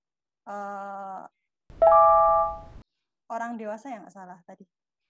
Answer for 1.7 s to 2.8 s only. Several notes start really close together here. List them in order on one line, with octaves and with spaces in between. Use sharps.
E5 G#5 D6